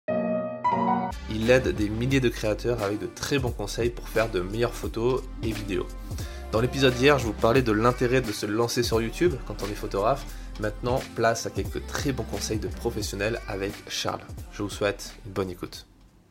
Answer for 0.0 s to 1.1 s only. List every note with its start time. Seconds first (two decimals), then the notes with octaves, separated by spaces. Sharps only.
0.08 B2 F#3 A#3 D#5
0.64 B5
0.71 B2 F#3 A#3 A#5
0.88 F#5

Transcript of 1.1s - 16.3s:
il aide des milliers de créateurs avec de très bons conseils pour faire de meilleures photos et vidéos. Dans l'épisode d'hier, je vous parlais de l'intérêt de se lancer sur YouTube quand on est photographe. Maintenant, place à quelques très bons conseils de professionnels avec Charles. Je vous souhaite une bonne écoute.